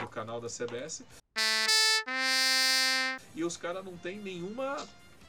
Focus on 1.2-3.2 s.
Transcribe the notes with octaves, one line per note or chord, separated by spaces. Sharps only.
A3
A4
C4